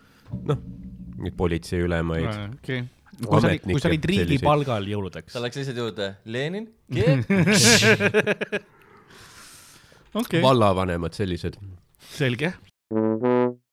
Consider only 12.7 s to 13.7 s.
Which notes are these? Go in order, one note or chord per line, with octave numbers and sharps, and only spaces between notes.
A2
B2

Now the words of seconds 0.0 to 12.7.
noh, neid politseiülemaid. okei. kui sa olid, kui sa olid riigipalgal jõuludeks ta. läks lihtsalt juurde, Lenin, okei, vallavanemad sellised. selge